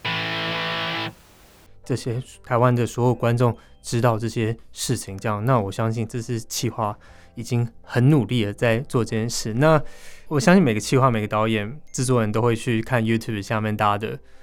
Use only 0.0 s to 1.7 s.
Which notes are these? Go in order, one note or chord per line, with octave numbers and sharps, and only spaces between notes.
A2 E3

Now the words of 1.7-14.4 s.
这些台湾的所有观众知道这些事情。这样，那我相信这是气话。已经很努力的在做这件事。那 我相信每个企划、每个导演、制作人都会去看 YouTube 下面大家的